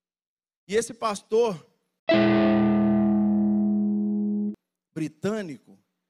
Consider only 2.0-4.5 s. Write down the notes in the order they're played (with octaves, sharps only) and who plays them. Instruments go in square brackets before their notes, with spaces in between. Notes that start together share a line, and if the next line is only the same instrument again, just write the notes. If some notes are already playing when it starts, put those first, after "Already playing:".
[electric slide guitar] G#3 E4 E5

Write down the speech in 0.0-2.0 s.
E esse pastor